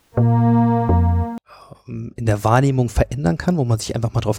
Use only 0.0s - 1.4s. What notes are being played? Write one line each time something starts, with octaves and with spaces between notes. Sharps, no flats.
A#2 A#3
F2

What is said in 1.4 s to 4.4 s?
in der Wahrnehmung verändern kann, wo man sich einfach mal drauf